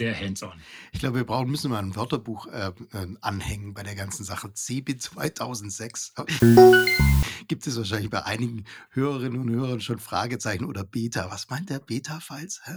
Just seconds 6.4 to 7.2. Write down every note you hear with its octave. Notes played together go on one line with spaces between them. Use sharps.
A#2
F#4
F#6
C7
C#2